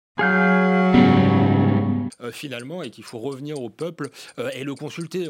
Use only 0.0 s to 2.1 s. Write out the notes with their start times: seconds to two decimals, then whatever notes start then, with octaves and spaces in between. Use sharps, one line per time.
0.19 F#3 G#4 F5 G6
0.94 G#2 C#3 G3 B3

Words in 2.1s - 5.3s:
finalement, et qu'il faut revenir au peuple et le consulter.